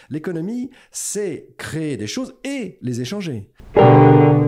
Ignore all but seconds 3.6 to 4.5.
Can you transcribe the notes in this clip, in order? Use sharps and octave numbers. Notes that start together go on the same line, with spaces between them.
B2 D3 G3 G#4 A#4 G5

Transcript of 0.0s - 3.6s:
L'économie, c'est créer des choses et les échanger.